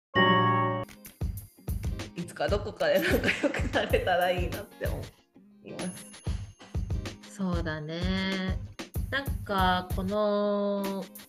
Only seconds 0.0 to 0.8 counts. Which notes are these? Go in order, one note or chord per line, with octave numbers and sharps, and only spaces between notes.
A#1 F#3 G3 C#5 A#6 F#7